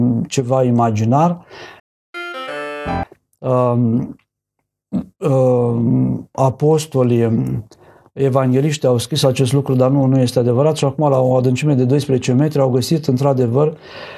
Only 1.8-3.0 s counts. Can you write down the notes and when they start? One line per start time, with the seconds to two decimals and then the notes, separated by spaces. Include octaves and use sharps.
2.14 F4
2.34 C4
2.48 D3
2.85 F1 E4 G5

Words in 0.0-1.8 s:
ceva imaginar.